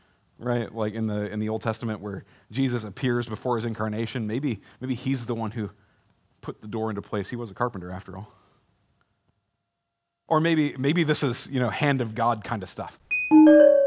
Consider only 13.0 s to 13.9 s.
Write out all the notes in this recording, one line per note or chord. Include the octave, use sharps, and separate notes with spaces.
D#7
D#4
D5
C#5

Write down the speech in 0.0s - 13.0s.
right? Like in the, in the Old Testament where Jesus appears before his incarnation. Maybe, maybe he's the one who put the door into place. He was a carpenter after all. Or maybe, maybe this is, you know, hand of God kind of stuff.